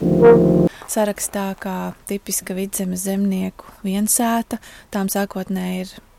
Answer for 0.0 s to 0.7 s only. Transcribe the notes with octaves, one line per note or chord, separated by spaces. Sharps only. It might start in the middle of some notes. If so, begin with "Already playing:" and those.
Already playing: D#2 D3 F3 A3 C4
A#3 A#4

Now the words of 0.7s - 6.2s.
sarakstā, kā tipiska vidzemes zemnieku viensēta, tām sākotnēji ir,